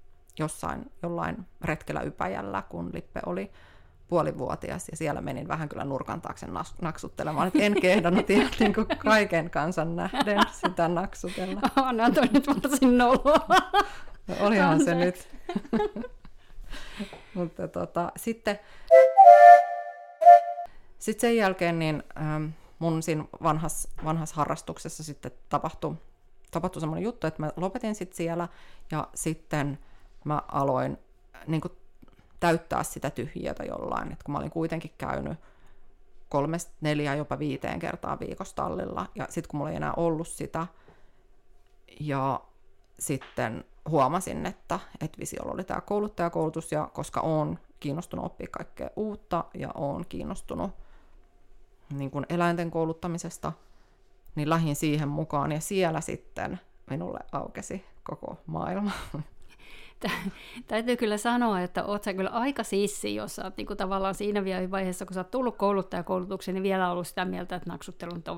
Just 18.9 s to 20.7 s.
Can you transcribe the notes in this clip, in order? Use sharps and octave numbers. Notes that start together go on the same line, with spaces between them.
C5 E5
G5
D5 F5
E5
D5 F5